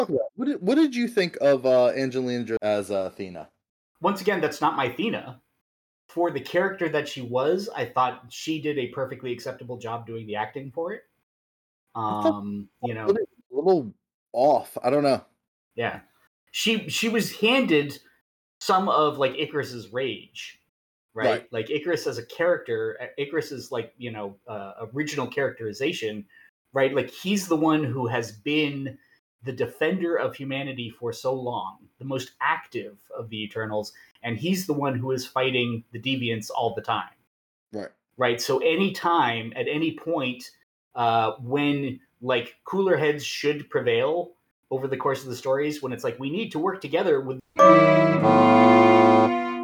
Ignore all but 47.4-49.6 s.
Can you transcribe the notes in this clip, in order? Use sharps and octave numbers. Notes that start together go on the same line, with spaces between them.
D#3 F#3 E4 C#5 D#5 D6
A2 B3 F4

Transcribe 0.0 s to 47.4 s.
talk about what did, what did you think of uh, Angelina as uh, Athena? Once again, that's not my Athena. For the character that she was, I thought she did a perfectly acceptable job doing the acting for it. Um, you know, a little off. I don't know. Yeah, she she was handed some of like Ikaris's rage, right? right? Like Ikaris as a character, Ikaris is like you know uh, original characterization, right? Like he's the one who has been the defender of humanity for so long, the most active of the Eternals, and he's the one who is fighting the deviants all the time. Right. Right. So anytime, at any point, uh, when like cooler heads should prevail over the course of the stories, when it's like we need to work together with